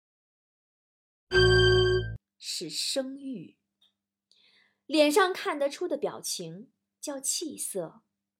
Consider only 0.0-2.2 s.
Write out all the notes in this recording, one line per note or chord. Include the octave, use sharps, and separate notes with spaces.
A1 F#4 G6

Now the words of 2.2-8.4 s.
是声域。脸上看得出的表情叫气色，